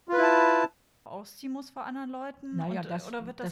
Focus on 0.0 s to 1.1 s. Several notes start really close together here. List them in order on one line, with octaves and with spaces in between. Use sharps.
F4 B4 E4 A5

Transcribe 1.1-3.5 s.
ausziehen muss vor anderen Leuten? Naja, und, das, oder wird das,